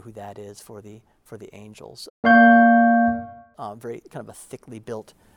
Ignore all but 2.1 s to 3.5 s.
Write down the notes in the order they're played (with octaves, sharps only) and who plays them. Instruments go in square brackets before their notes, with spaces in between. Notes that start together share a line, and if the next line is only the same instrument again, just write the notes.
[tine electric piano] A#3 D5 F5 C#6 G6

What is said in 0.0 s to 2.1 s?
who that is for the for the Angels.